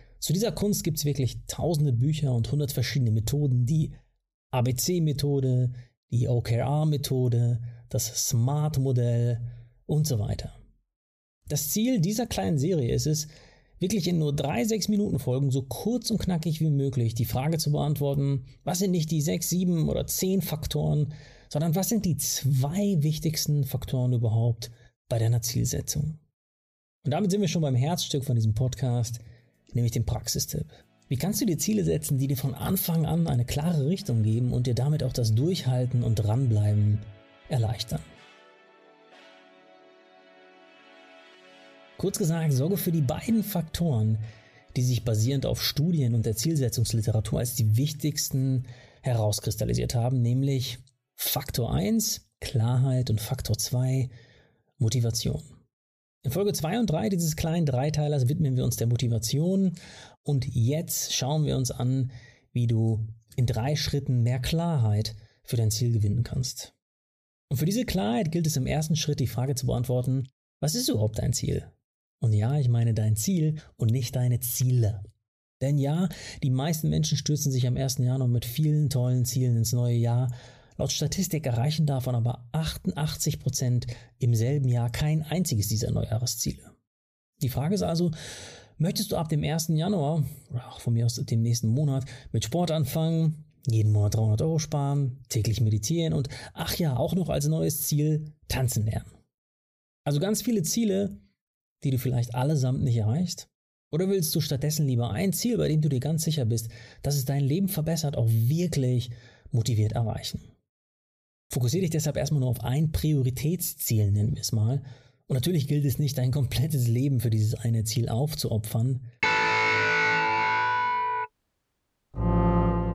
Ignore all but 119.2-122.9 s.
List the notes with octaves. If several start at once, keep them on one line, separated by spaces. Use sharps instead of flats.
A4 B4
A1 F3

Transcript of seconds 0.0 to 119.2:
zu dieser Kunst gibt es wirklich tausende Bücher und hundert verschiedene Methoden. Die ABC-Methode, die OKR-Methode, das SMART-Modell und so weiter. Das Ziel dieser kleinen Serie ist es, wirklich in nur drei, sechs Minuten Folgen so kurz und knackig wie möglich die Frage zu beantworten, was sind nicht die sechs, sieben oder zehn Faktoren, sondern was sind die zwei wichtigsten Faktoren überhaupt bei deiner Zielsetzung. Und damit sind wir schon beim Herzstück von diesem Podcast, nämlich dem Praxistipp. Wie kannst du dir Ziele setzen, die dir von Anfang an eine klare Richtung geben und dir damit auch das Durchhalten und Dranbleiben erleichtern? Kurz gesagt, sorge für die beiden Faktoren, die sich basierend auf Studien und der Zielsetzungsliteratur als die wichtigsten herauskristallisiert haben, nämlich Faktor 1, Klarheit und Faktor 2, Motivation. In Folge 2 und 3 dieses kleinen Dreiteilers widmen wir uns der Motivation und jetzt schauen wir uns an, wie du in drei Schritten mehr Klarheit für dein Ziel gewinnen kannst. Und für diese Klarheit gilt es im ersten Schritt die Frage zu beantworten, was ist überhaupt dein Ziel? Und ja, ich meine dein Ziel und nicht deine Ziele. Denn ja, die meisten Menschen stürzen sich am 1. Januar mit vielen tollen Zielen ins neue Jahr. Laut Statistik erreichen davon aber 88 Prozent im selben Jahr kein einziges dieser Neujahresziele. Die Frage ist also, möchtest du ab dem 1. Januar, oder auch von mir aus dem nächsten Monat, mit Sport anfangen, jeden Monat 300 Euro sparen, täglich meditieren und ach ja, auch noch als neues Ziel tanzen lernen. Also ganz viele Ziele, die du vielleicht allesamt nicht erreichst? Oder willst du stattdessen lieber ein Ziel, bei dem du dir ganz sicher bist, dass es dein Leben verbessert, auch wirklich motiviert erreichen? Fokussiere dich deshalb erstmal nur auf ein Prioritätsziel, nennen wir es mal. Und natürlich gilt es nicht, dein komplettes Leben für dieses eine Ziel aufzuopfern.